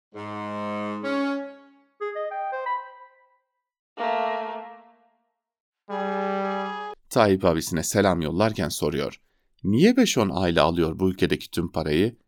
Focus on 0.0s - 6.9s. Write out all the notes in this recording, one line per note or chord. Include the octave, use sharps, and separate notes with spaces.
G#2
C#4
G#4
D#5
G5
C5
B5
A3 A#3
G3 G#4
G#4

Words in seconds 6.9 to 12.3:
Tayyip abisine selam yollarken soruyor. Niye 5-10 aile alıyor bu ülkedeki tüm parayı?